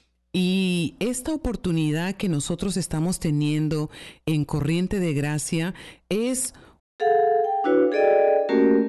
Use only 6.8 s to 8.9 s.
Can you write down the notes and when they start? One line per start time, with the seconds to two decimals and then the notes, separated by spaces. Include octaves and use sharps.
7.00 G#4 A4 F5 F#5
7.44 G5
7.64 D4 E4 F#4 B4 C#5
7.92 G#4 A4 D5 D#5 G5
8.49 A3 A#3 C#4 F#4 G4 A#4